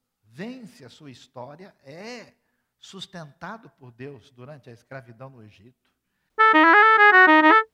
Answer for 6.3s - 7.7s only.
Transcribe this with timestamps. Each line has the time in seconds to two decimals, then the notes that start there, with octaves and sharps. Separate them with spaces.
6.39 A4
6.54 D#4
6.63 E4
6.73 G#4
6.83 A4
6.98 G#4
7.12 F#4
7.27 D#4
7.42 D#4
7.51 A4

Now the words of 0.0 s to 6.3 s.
vence a sua história, é sustentado por Deus durante a escravidão no Egito,